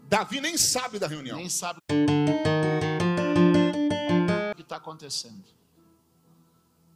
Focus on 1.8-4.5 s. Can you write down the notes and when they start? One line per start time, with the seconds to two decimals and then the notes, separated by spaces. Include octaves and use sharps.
1.89 D3
2.08 D3
2.27 D#4
2.45 D#3
2.63 F#4
2.81 D#3
3.00 F3
3.17 D4
3.36 F3
3.54 D4
3.73 D4
3.90 D4
4.09 F3
4.28 G#3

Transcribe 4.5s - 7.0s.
o que está acontecendo.